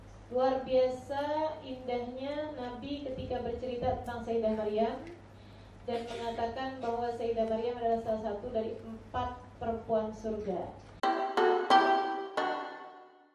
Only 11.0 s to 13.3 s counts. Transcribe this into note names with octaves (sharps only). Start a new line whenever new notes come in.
E4 G4
F#4 A4
E4 G4
D4 F#4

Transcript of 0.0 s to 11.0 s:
Luar biasa indahnya Nabi ketika bercerita tentang Sayyidah Maryam dan mengatakan bahwa Sayyidah Maryam adalah salah satu dari empat perempuan surga.